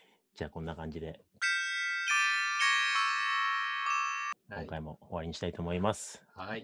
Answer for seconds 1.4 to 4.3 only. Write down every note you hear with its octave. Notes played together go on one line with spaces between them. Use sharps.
F6 G6 B6 C#7 E7
D6 A6 D7 D#7 G7
C#6 G#6 A#6 C#7 E7 G7
C#6 E6 C#7
D6 E7